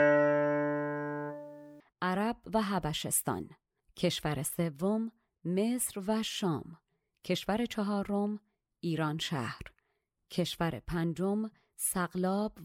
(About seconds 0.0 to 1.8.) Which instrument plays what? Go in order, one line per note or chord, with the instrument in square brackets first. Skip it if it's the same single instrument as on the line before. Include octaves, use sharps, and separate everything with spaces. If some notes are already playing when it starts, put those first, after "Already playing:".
Already playing: [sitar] D3